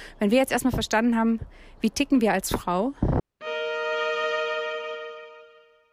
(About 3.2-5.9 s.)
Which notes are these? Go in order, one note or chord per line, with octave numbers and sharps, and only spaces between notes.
A#4 D#5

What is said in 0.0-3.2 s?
wenn wir jetzt erstmal verstanden haben, wie ticken wir als Frau,